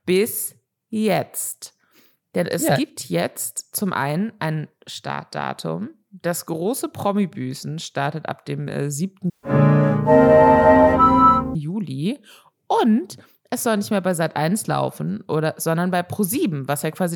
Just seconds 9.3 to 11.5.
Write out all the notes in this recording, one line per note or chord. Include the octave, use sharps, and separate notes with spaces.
A#2 D3 G#3 C#5
F#1 D#2 C4 A#4 D#5 A5
B5 E6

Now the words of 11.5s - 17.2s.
Juli und es soll nicht mehr bei Sat 1 laufen, oder, sondern bei Pro7, was ja quasi